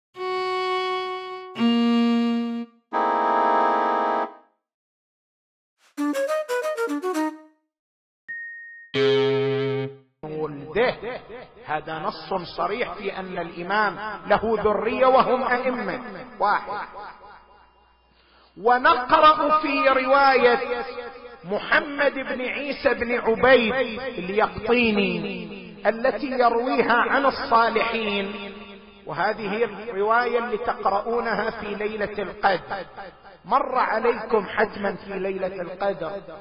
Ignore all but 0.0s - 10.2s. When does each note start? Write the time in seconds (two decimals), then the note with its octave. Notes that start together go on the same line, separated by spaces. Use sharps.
0.18 F#4
1.56 A#3
2.93 A3 A#3 C4 D#4 E4 G#4
5.98 D4
6.14 C#5
6.28 D#5
6.49 B4
6.63 D#5
6.77 A#4
6.88 D4
7.02 F#4
7.14 D#4
8.29 A#6
8.95 C3 G#4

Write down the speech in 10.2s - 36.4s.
ولده. هذا نص صريح في أن الإمام له ذرية وهم أئمة. واحد. ونقرأ في رواية محمد بن عيسى بن عبيد اليقطيني. التي يرويها عن الصالحين. وهذه هي الرواية اللي تقرؤونها في ليلة القدر. مر عليكم حتما في ليلة القدر.